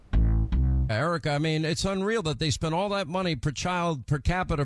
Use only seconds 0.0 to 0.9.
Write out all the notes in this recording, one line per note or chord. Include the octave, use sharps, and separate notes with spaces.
A1
C2